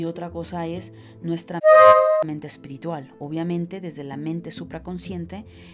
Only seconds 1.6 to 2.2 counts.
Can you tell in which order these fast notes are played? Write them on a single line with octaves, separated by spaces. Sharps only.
D#5 D#6 C5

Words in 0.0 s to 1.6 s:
otra cosa es nuestra